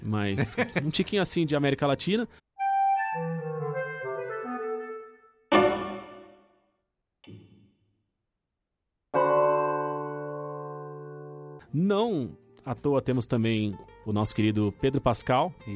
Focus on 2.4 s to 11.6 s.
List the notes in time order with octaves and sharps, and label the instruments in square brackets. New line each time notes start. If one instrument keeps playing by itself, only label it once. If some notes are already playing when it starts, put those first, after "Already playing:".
[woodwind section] G5
A5
E3
D#3
D3
C5
C3
B4
A4
B3
A4
A4
[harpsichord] D4 E4 F#4 D5 F5
[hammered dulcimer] D3 F#4 C5 B5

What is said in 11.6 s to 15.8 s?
Não à toa temos também o nosso querido Pedro Pascal, Isso.